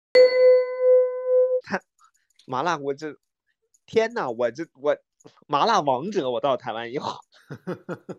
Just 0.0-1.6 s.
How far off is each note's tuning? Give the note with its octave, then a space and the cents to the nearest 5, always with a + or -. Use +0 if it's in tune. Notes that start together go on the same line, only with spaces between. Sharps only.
B4 +40